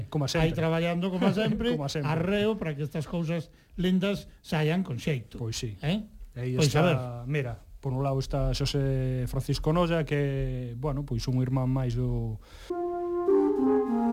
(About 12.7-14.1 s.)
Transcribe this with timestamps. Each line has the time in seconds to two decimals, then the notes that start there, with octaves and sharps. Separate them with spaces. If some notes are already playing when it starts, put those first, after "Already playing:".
Already playing: F4
13.27 D4 G4
13.47 G#4
13.57 C4
13.66 G#4
13.85 A#3 G#4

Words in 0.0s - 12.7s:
como sempre. Aí traballando, como sempre, como sempre, arreo para que estas cousas lindas saian con xeito. Pois sí. Eh? Aí pois está, a ver. mira, por un lado está Xosé Francisco Nolla, que, bueno, pois un irmán máis do